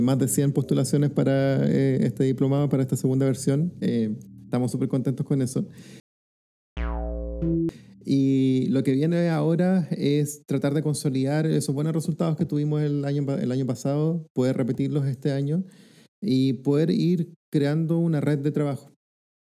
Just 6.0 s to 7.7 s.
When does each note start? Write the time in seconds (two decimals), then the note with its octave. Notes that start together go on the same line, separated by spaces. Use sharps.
6.77 A#1
7.42 E3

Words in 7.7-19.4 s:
Y lo que viene ahora es tratar de consolidar esos buenos resultados que tuvimos el año, el año pasado, poder repetirlos este año y poder ir creando una red de trabajo.